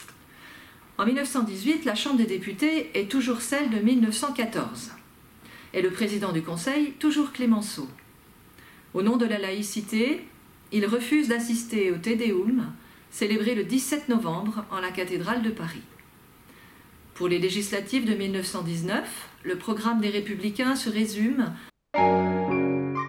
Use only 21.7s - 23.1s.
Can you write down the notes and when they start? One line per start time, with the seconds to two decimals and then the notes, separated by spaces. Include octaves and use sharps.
21.94 F#2 D4 A#4 G#5 C7
22.48 C#3 F#4 D7
22.95 C6 D6 A#6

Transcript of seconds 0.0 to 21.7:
En 1918, la Chambre des députés est toujours celle de 1914 et le président du Conseil toujours Clémenceau. Au nom de la laïcité, il refuse d'assister au Te Deum, célébré le 17 novembre en la cathédrale de Paris. Pour les législatives de 1919, le programme des républicains se résume